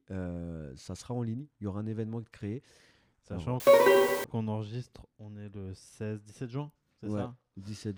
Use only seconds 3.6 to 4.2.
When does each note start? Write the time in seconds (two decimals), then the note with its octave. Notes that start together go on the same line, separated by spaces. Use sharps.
3.67 C#5
3.73 A#4
3.80 B4
3.86 G4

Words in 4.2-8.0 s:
qu'on enregistre, on est le 16-17 juin, c'est Ouais. ça? 17